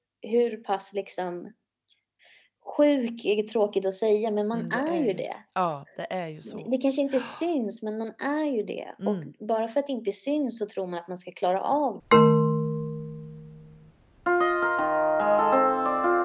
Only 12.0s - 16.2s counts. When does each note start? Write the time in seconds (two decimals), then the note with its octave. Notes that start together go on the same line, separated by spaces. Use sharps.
12.11 D#3 A3 A#4 C6
14.26 F4
14.40 D#5
14.62 A#4
14.78 D#3
15.20 G#3
15.39 A4
15.52 C4
15.85 D5
16.04 F4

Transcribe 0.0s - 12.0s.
hur pass liksom sjuk är tråkigt att säga, men man Mm, det är är ju det. Ja, det är ju Det, så. det kanske inte syns, men man är ju det. Mm. Och bara för att det inte syns så tror man att man ska klara av